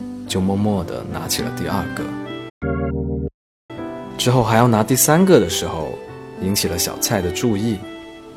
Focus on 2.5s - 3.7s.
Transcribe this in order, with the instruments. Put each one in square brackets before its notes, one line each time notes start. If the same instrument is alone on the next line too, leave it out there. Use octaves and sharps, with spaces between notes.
[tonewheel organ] D#2 C#3 G3 A#3 C#5 F5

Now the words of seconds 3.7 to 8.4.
之后还要拿第三个的时候，引起了小蔡的注意。